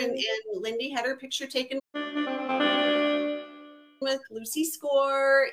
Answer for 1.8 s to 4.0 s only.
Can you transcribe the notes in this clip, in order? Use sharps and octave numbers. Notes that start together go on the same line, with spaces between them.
D4
D4
C4
C4
C4
D4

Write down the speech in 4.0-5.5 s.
with Lucy Score